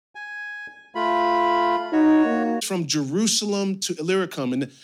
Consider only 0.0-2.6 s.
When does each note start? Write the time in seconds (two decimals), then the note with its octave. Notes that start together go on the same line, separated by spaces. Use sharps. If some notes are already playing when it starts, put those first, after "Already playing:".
0.15 G#5
0.95 A3 F4 B5
1.93 D#4 F#4 C#5
2.25 A#3